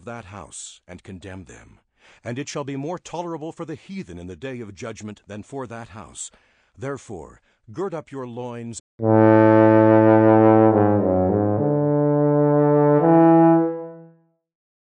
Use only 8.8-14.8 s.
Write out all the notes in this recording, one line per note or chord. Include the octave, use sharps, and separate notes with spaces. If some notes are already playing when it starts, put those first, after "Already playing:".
A2
G#2
F#2
G#2
D3
E3